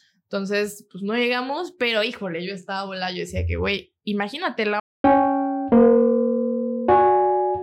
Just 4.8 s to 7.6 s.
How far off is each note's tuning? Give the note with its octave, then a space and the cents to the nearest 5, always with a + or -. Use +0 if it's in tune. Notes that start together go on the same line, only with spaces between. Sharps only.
C#4 +0 G5 -5
A#3 +0 C5 -45
F#4 -10 D5 +0 G#5 +0